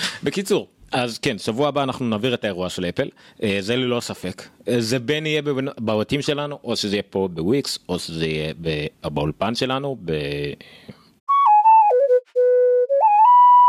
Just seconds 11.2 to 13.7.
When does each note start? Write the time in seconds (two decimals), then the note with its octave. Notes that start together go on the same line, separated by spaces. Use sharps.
11.28 C#6
11.46 G#5
11.63 A5
11.81 G#5
11.90 B4
11.99 C#5
12.08 B4
12.35 B4
12.89 C#5
13.01 A5
13.07 G#5
13.18 A5
13.24 B5